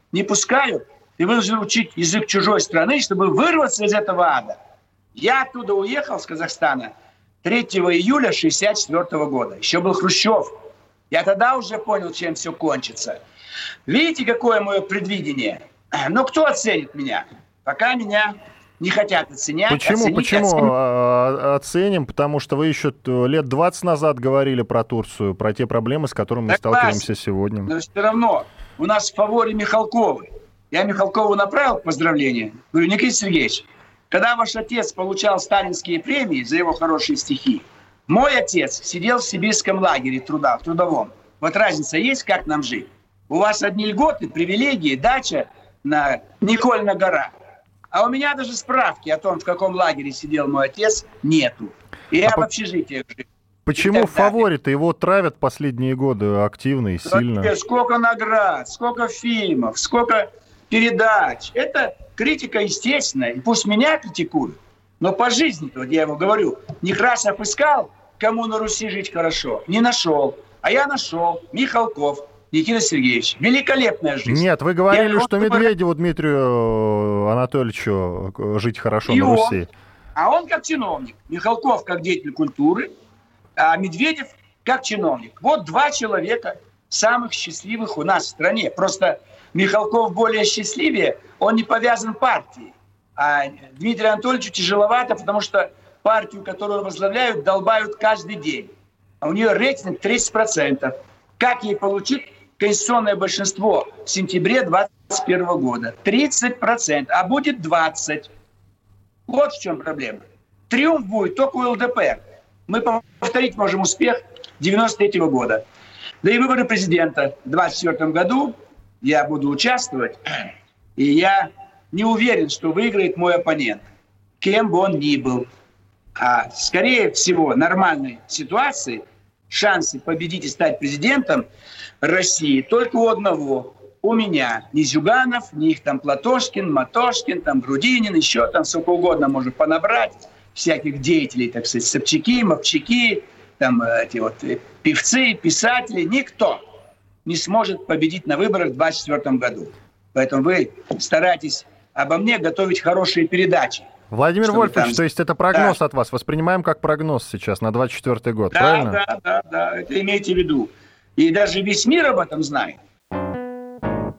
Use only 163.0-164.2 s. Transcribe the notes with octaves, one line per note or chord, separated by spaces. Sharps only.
F#2 D4 C5
B3
G#1 A#2 G#3 D4 D#4 C#5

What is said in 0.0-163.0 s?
Не пускают? Ты вынужден учить язык чужой страны, чтобы вырваться из этого ада. Я оттуда уехал, с Казахстана, 3 июля 1964 года. Еще был Хрущев. Я тогда уже понял, чем все кончится. Видите, какое мое предвидение? Но кто оценит меня? Пока меня не хотят оценять. Почему? оценить, Почему оценить. а, оценим? Потому что вы еще лет 20 назад говорили про Турцию, про те проблемы, с которыми мы Согласен. сталкиваемся сегодня. Но все равно у нас в фаворе Михалковы. Я Михалкову направил поздравления. Говорю, Никита Сергеевич, когда ваш отец получал сталинские премии за его хорошие стихи, мой отец сидел в сибирском лагере труда, в трудовом. Вот разница есть, как нам жить? У вас одни льготы, привилегии, дача на Никольна гора. А у меня даже справки о том, в каком лагере сидел мой отец, нету. И я А в по- общежитии жил. Почему в фаворе-то его травят последние годы активно и сильно? Сколько наград, сколько фильмов, сколько передач. Это критика естественная. И пусть меня критикуют. Но по жизни, вот я ему говорю, Некрасов искал, кому на Руси жить хорошо. Не нашел. А я нашел. Михалков, Никита Сергеевич. Великолепная жизнь. Нет, вы говорили, Я- что он- Медведеву Дмитрию Анатольевичу жить хорошо И на он. Руси. А он как чиновник. Михалков как деятель культуры, а Медведев как чиновник. Вот два человека самых счастливых у нас в стране. Просто Михалков более счастливее, он не повязан партией. А Дмитрию Анатольевичу тяжеловато, потому что партию, которую возглавляют, долбают каждый день. А у нее рейтинг 30%. Как ей получить конституционное большинство в сентябре 2021 года? 30%, а будет 20%. Вот в чем проблема. Триумф будет только у ЛДПР. Мы повторить можем успех 93 года. Да и выборы президента в 2024 году я буду участвовать. И я не уверен, что выиграет мой оппонент, кем бы он ни был. А скорее всего, нормальной ситуации шансы победить и стать президентом России только у одного. У меня. Ни Зюганов, ни их там Платошкин, Матошкин, там Грудинин, еще там сколько угодно можно понабрать. Всяких деятелей, так сказать, Собчаки, Мовчаки, там э, эти вот э, певцы, писатели. Никто не сможет победить на выборах в 2024 году. Поэтому вы старайтесь обо мне готовить хорошие передачи. Владимир Вольфович, там- то есть это прогноз от вас. Воспринимаем как прогноз сейчас на 24 год, Да, правильно? да, да, да, это имейте в виду. И даже весь мир об этом знает.